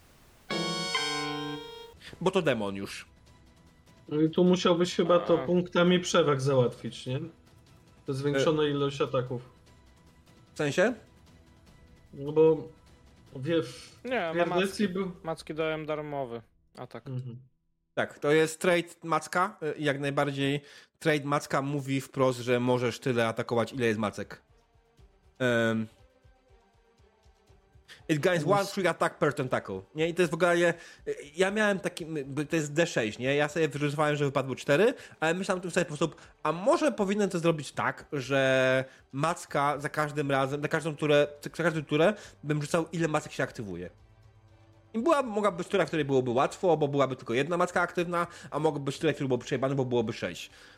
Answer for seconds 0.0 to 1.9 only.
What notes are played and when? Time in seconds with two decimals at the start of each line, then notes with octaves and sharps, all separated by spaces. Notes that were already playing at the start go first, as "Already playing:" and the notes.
0.51 E3 F3 G#3 A#4 C#5 F#5
0.95 D3 A4 G5 C6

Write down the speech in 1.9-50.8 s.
Bo to demon już. No i tu musiałbyś chyba to punktami przewag załatwić, nie? To zwiększona ilość ataków. W sensie? No bo wie, w Nie, ma macki. był... Macki dałem darmowy atak. Mhm. Tak, to jest trade Macka. e, Jak najbardziej trade Macka mówi wprost, że możesz tyle atakować, ile jest Macek. Um, it gains one free attack per tentacle. Nie? I to jest w ogóle. Ja miałem taki. To jest D6, nie? Ja sobie wyrzucałem, że wypadło 4, ale myślałem o tym w sposób. A może powinienem to zrobić tak, że macka za każdym razem, za każdą turę, za każdą turę bym rzucał, ile macek się aktywuje. I była, mogłaby być tura, w której byłoby łatwo, bo byłaby tylko jedna macka aktywna, a mogłaby być tura, w której byłoby przejebane, bo byłoby 6